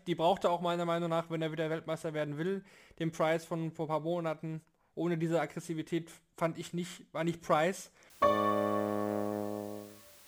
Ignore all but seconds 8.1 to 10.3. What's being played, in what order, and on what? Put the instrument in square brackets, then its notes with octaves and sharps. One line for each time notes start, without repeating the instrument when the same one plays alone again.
[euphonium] G#2 [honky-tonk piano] D5 C#6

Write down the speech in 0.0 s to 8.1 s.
Die braucht er auch meiner Meinung nach, wenn er wieder Weltmeister werden will. Den Price von vor ein paar Monaten ohne diese Aggressivität fand ich nicht, war nicht Price.